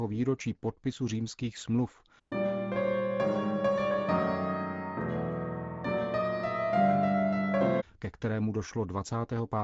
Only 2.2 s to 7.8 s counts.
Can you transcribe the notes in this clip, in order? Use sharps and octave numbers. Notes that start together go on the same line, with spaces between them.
A#2 G3 D5
C5
C#5
G#2 D#3 G3 C#5
C#5
D5
C#5
F#2 D#3 F#3 A3 D#5
E2 B2 F#3 A3
A#2 F#3 A3 D5
D#5
E5
G2 D3 G3 F5
E5
E5
C#5
C3 F3 A3 C5